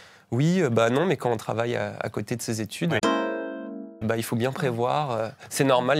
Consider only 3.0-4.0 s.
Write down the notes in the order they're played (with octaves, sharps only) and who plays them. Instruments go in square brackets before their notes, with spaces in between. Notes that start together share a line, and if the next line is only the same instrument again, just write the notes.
[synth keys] G#3 A#3 C#4 [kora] E4 A#4 [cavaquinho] C5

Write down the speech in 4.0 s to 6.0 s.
bah, il faut bien prévoir. euh, c'est normal.